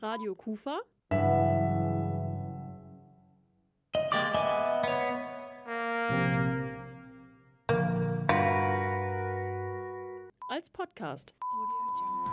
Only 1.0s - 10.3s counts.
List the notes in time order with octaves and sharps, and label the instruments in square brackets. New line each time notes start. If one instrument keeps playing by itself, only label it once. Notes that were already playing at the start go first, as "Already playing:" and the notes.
[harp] F#1 B4 [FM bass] G2 [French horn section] C#3 E3 [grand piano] E5
[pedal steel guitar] D#5
G#3 A#3 G4 D5 D6
B3 D#5 E5 G#5
B3 C#5
[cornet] A#3
[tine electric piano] A#1 C3 C4
[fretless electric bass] A#2 D3 F3 [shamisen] A#3
[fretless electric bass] G2 [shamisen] F4 [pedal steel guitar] F#4 A#4 B4